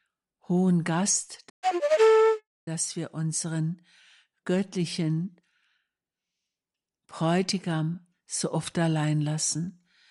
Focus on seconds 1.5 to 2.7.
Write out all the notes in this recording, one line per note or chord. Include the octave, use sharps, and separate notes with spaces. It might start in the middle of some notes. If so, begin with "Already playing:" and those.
F#5
F4
D5
D#5
A4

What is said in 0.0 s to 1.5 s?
hohen Gast,